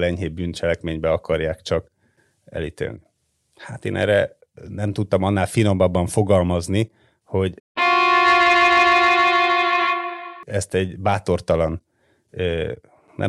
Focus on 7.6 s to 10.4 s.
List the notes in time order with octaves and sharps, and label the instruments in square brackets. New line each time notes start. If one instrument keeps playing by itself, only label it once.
[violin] F4 F#4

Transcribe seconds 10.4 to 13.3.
ezt egy bátortalan, nem